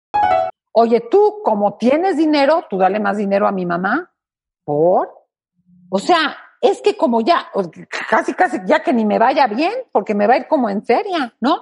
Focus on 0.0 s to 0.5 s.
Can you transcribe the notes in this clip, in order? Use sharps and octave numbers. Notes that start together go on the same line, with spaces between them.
G#5
F#5
E5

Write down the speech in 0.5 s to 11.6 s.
Oye, tú como tienes dinero, tú dale más dinero a mi mamá. ¿Por? O sea, es que como ya, casi, casi, ya que ni me vaya bien, porque me va a ir como en feria, ¿no?